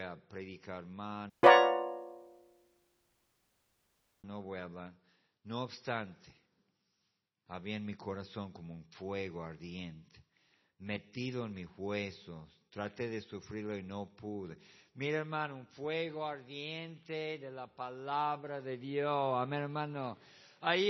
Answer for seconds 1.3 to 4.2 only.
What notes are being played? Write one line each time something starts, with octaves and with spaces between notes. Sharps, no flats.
F4 B4 C#5 D5 F#5 A#5